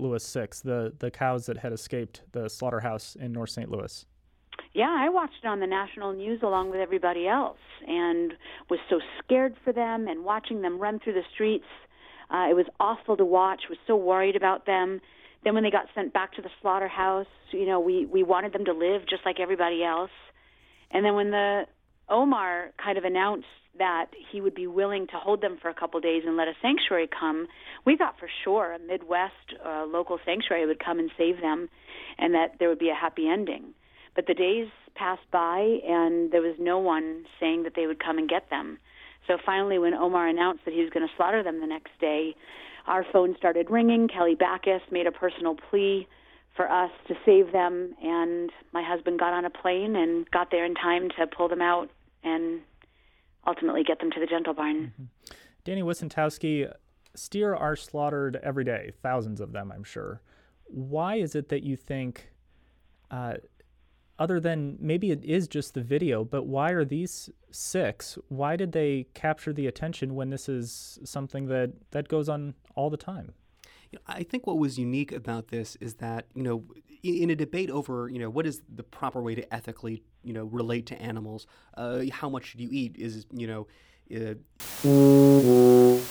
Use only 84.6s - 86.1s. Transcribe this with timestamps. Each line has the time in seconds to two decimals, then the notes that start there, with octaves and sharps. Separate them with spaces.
84.85 C#3
85.43 B2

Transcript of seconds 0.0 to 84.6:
Louis Six, the the cows that had escaped the slaughterhouse in North St. Louis? Yeah, I watched it on the national news along with everybody else and was so scared for them and watching them run through the streets. Uh, it was awful to watch, was so worried about them. Then when they got sent back to the slaughterhouse, you know, we, we wanted them to live just like everybody else. And then when the Omar kind of announced that he would be willing to hold them for a couple of days and let a sanctuary come, we thought for sure a Midwest uh, local sanctuary would come and save them and that there would be a happy ending. But the days passed by, and there was no one saying that they would come and get them. So finally, when Omar announced that he was going to slaughter them the next day, our phone started ringing. Kelly Backus made a personal plea for us to save them, and my husband got on a plane and got there in time to pull them out and ultimately get them to the Gentle Barn. Mm-hmm. Danny Wicentowski, steer are slaughtered every day, thousands of them, I'm sure. Why is it that you think uh, other than maybe it is just the video, but why are these six? Why did they capture the attention when this is something that, that goes on all the time? I think what was unique about this is that, you know, in a debate over, you know, what is the proper way to ethically, you know, relate to animals, uh, how much should you eat is, you know, uh,